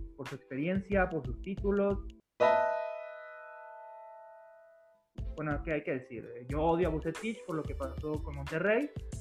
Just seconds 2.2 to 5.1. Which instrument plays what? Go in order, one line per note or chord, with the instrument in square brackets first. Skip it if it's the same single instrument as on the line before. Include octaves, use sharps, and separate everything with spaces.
[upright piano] B4 D#5 E5 A5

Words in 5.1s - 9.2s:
Bueno, ¿qué hay que decir? Yo odio a Bucetich por lo que pasó con Monterrey,